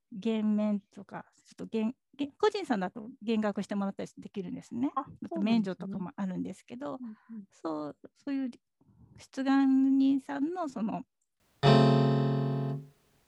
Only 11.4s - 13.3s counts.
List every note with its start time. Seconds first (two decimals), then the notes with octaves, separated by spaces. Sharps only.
11.63 C#3 F#3 A3 C4